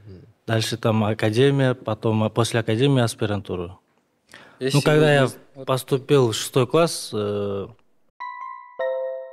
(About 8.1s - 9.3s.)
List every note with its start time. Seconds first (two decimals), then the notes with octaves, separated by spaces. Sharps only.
8.20 B5 C6 B6
8.41 C6
8.79 C5 E5 A#5 A#6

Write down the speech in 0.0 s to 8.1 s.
Дальше там академия, потом а после академии аспирантура. Ну, когда я поступил в шестой класс, э,